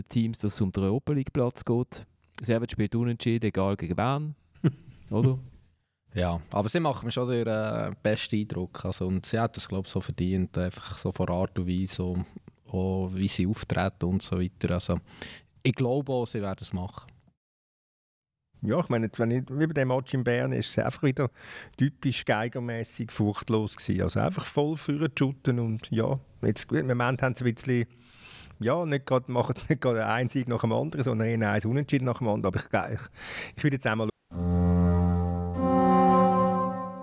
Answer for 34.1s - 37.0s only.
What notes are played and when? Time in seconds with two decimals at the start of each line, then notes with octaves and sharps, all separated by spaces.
34.36 F2
35.59 F#3 C4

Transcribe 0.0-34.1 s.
Teams, dass es um den Europa League Platz geht. Servet spielt unentschieden, egal gegen wen, oder? Ja, aber sie machen mir schon den äh, besten Eindruck. Also, und sie hat das, glaube ich, so verdient, einfach so von Art und Weise, so, auch wie sie auftreten und so weiter. Also, ich glaube auch, sie werden es machen. Ja, ich meine, wenn ich, wie bei dem Match in Bern ist es einfach wieder typisch geigermäßig furchtlos gewesen. Also einfach voll für shooten und ja, jetzt, im Moment haben sie ein bisschen, ja, nicht gerade, machen nicht gerade einen Sieg nach dem anderen, sondern eher eins Unentschieden nach dem anderen. Aber ich, ich, ich würde jetzt einmal